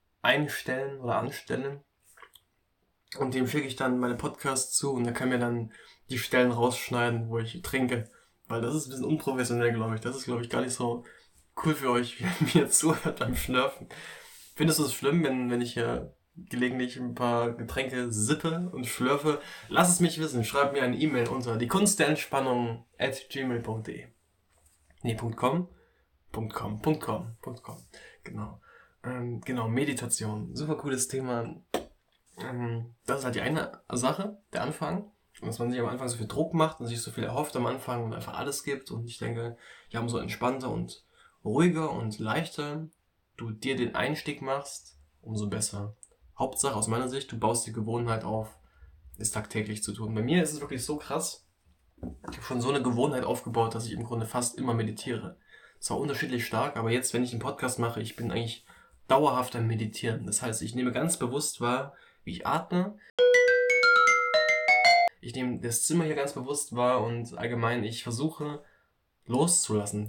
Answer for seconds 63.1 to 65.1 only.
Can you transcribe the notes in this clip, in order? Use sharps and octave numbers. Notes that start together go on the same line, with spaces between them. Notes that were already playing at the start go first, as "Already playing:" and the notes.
B4
B6
G6
C#7
F6
E6
C7
D#5
C7
F#5
F5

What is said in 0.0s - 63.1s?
einstellen oder anstellen. Und dem schicke ich dann meine Podcasts zu und der kann mir dann die Stellen rausschneiden, wo ich trinke. Weil das ist ein bisschen unprofessionell, glaube ich. Das ist, glaube ich, gar nicht so cool für euch, wie ihr mir zuhört beim Schlürfen. Findest du es schlimm, wenn, wenn ich hier gelegentlich ein paar Getränke sippe und schlürfe? Lass es mich wissen. Schreib mir eine E-Mail unter die Kunst der Entspannung at gmail.de. Nee, .com? .com, .com, .com. Genau. Ähm, genau, Meditation. Super cooles Thema. Ähm, das ist halt die eine Sache, der Anfang dass man sich am Anfang so viel Druck macht und sich so viel erhofft am Anfang und einfach alles gibt. Und ich denke, ja, umso entspannter und ruhiger und leichter du dir den Einstieg machst, umso besser. Hauptsache aus meiner Sicht, du baust die Gewohnheit auf, es tagtäglich zu tun. Bei mir ist es wirklich so krass. Ich habe schon so eine Gewohnheit aufgebaut, dass ich im Grunde fast immer meditiere. Zwar unterschiedlich stark, aber jetzt, wenn ich einen Podcast mache, ich bin eigentlich dauerhaft am Meditieren. Das heißt, ich nehme ganz bewusst wahr, wie ich atme.